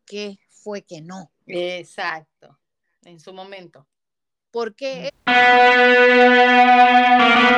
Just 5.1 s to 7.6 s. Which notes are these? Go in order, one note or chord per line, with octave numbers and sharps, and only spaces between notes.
B3
A#3
B3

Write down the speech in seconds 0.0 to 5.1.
qué fue que no. Exacto, en su momento. Porque